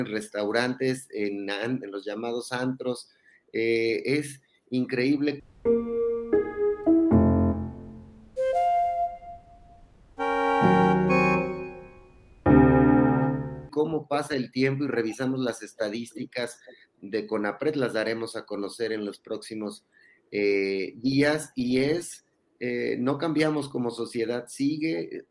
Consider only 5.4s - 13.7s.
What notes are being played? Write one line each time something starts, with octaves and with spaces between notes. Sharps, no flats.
A#3
G#4
E4
F1
C5
F5
C#4 A#4 G5
D#2 F#3
C4 G#5 C#6
D2 C3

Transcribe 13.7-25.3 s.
cómo pasa el tiempo y revisamos las estadísticas de CONAPRED, las daremos a conocer en los próximos eh, días y es eh, no cambiamos como sociedad, sigue